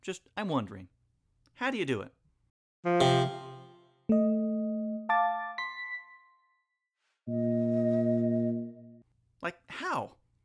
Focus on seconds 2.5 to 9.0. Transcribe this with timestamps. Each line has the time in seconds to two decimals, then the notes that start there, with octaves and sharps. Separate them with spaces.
2.85 F3
3.01 C3
4.09 A3 D#5
5.09 F5 A5 D6 A6
5.58 C6 B6
7.28 A#2 D#5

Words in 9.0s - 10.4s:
Like, how?